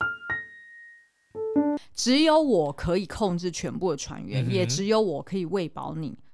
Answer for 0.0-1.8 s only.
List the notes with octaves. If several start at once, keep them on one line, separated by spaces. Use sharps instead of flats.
F6
A#6
A4
D4